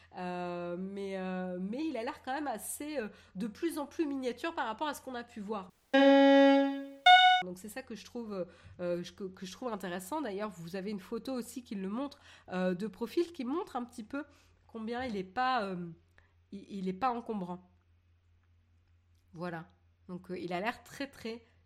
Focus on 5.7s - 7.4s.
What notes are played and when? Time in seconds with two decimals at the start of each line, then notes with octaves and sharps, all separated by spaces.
5.94 C#4
7.06 F#5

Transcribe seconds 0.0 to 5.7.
euh, mais, euh, mais il a l'air quand même assez euh, de plus en plus miniature par rapport à ce qu'on a pu voir.